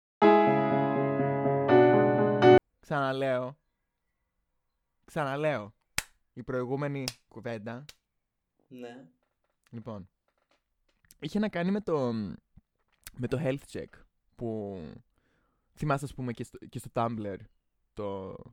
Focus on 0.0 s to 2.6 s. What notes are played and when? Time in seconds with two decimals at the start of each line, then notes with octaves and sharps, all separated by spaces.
0.22 G#3 E4 G#4
0.47 C#3
0.71 C#3
0.96 C#3
1.19 C#3
1.45 C#3
1.68 B2 D4 F#4
1.93 G#3
2.18 G#3
2.42 B2 D4 F#4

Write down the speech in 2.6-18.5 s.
Ξαναλέω. Ξαναλέω. Η προηγούμενη κουβέντα. Ναι. Λοιπόν. Είχε να κάνει με το. Με το health check. Που. Θυμάσαι, ας πούμε, και στο, και στο Tumblr. Το,